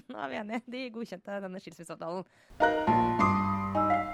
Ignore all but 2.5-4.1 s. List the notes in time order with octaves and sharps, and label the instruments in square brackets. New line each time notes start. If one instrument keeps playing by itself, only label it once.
[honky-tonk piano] D#4 A#4 [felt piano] F5 A#5 F#6
[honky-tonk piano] A#1 [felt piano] F4 [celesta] A5
[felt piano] G2 C7 [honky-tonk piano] C6 D6 D#6
[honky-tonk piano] D#4 [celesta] G#5 E6
[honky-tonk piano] F5 [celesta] B6 C7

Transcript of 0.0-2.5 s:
nå er vi enige. De godkjente denne skilsmisseavtalen.